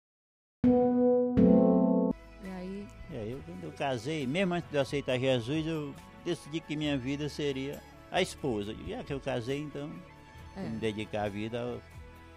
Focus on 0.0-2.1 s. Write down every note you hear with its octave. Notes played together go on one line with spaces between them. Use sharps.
B3
F#3 A3 C4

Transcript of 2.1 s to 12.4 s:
E aí, É, eu, quando eu casei, mesmo antes de eu aceitar Jesus, eu decidi que minha vida seria a esposa. E já que eu casei, então, vou me é, dedicar a vida a